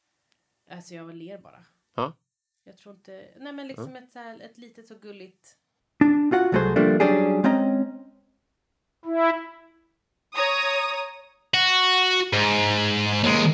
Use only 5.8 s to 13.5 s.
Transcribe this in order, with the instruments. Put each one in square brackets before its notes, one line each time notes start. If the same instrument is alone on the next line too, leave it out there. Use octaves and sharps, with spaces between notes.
[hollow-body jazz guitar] D4
F4 F#4 F#5
C2 F#3 A3 F#4 G#4 C5
D3 F3 G3 A3 A#3 D4
F#3 G3 C#4 D4 G4 G#4
G#3 C4 C#4 D#5 A#5
[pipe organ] E4
[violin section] C#5 A#5 D#6
[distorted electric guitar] F#4
G#2
D#2 G#3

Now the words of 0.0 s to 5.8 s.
alltså jag ler bara. Ja. Jag tror inte... Nej men liksom ett, så här, ett litet så gulligt...